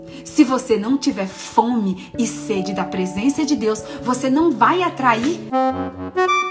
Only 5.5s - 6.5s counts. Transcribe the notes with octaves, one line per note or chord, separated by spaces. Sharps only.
C4
F#2
F#2
F#4
D6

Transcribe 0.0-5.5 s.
Se você não tiver fome e sede da presença de Deus, você não vai atrair